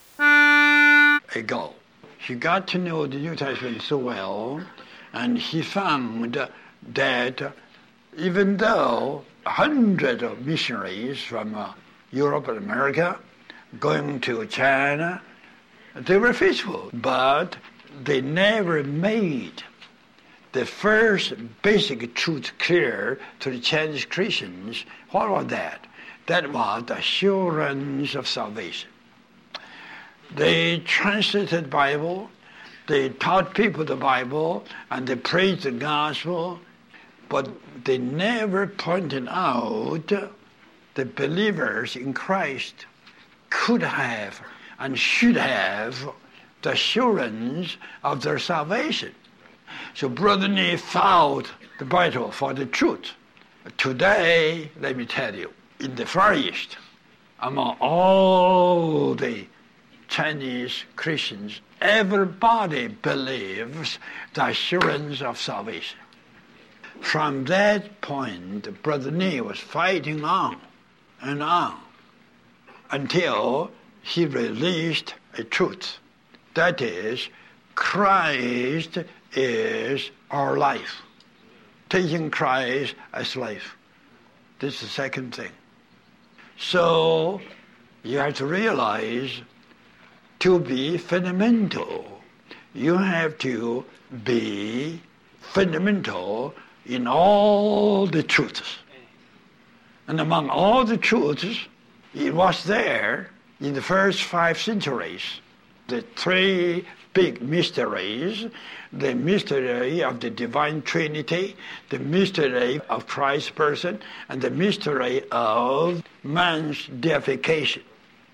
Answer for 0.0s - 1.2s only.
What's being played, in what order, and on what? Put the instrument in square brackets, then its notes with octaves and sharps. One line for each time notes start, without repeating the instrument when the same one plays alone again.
[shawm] D4